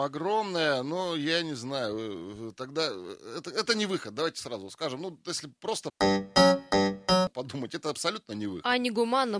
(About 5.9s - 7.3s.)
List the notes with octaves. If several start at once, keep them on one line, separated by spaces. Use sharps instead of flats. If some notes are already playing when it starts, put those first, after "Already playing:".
G2
F#3 C#4
G2
F#3